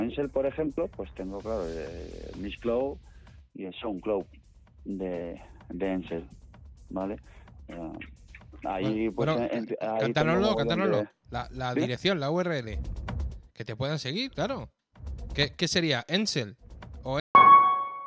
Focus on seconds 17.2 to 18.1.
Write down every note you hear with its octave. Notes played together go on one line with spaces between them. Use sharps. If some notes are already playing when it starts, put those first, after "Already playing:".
C#6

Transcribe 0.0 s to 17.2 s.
Ensel, por ejemplo, pues tengo, claro, eh, Miss Cloud y el SoundCloud de, de Ensel, ¿vale? Eh, ahí, Bueno, pues, bueno, ahí donde- La, la ¿Sí? dirección, la URL. Que te puedan seguir, claro. ¿Qué, qué sería? ¿Ensel? ¿O